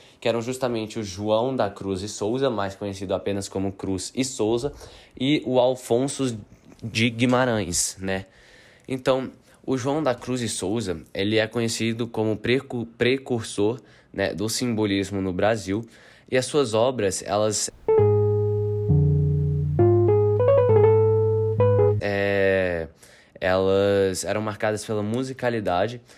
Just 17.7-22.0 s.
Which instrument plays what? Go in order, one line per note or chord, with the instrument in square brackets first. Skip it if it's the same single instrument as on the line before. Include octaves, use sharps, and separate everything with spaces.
[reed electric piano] A4
G#2 G#4
F2 D3
G#2 F4
G#4
B4
C#5
B4
G#2 A4
G#4
A4
G#2 B4
G#4